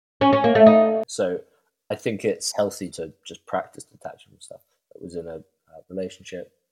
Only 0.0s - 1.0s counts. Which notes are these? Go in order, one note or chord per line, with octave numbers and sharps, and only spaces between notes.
C#4
C#4
A#3
A3
D#4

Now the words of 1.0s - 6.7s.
So I think it's healthy to just practice detachment stuff. I was in a, a relationship